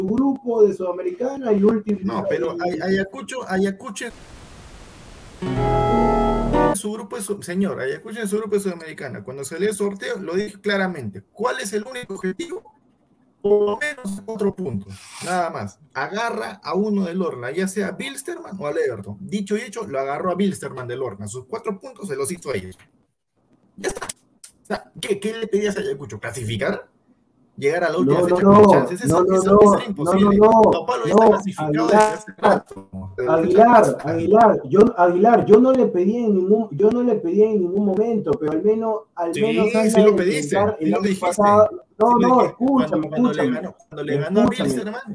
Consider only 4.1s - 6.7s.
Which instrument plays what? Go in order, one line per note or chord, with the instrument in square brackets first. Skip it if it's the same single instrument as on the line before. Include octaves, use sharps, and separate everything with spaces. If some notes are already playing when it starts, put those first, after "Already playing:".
[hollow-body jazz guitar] C3 F#3
[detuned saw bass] E1 [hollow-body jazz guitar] B2 [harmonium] G#4 E5
[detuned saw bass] D#1 [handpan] A#3 B3 A4
[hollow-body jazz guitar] D4 A#5 [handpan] D#4 D5 [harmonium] F#4 B4